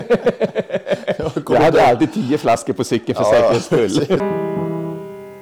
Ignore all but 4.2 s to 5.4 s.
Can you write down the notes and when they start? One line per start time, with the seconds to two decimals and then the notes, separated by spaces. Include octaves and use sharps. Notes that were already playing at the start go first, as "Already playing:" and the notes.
Already playing: G3 G#3
4.30 E3
4.56 E3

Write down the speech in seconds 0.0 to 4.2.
jag hade alltid tio flaskor på cykeln för ja, säkerhets skull.